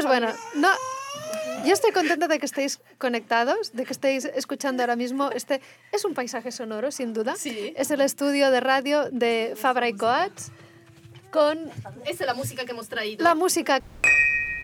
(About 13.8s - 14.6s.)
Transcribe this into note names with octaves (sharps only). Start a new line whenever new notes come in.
A#6 D7 D#7